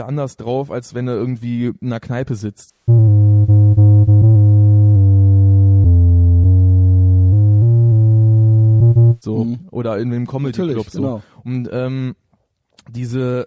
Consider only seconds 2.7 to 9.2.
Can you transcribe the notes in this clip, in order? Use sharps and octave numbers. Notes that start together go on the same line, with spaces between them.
A#2
A2
G#2
G#2
G#2
G#2
A2
G#2
G2
F2
F#2
G#2
A#2
A2
A#2
A#2